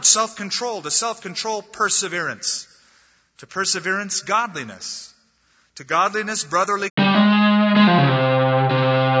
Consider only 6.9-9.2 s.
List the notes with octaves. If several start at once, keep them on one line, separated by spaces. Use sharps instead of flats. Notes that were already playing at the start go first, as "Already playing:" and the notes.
G3
G#3
G#3
F3
C#3
C3
C3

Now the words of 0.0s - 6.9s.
self control. To self control, perseverance. To perseverance, godliness. To godliness, brotherly